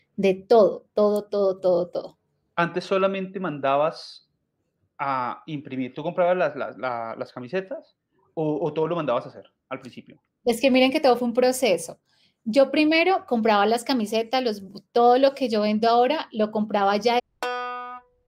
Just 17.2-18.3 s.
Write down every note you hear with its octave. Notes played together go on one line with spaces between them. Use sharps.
B3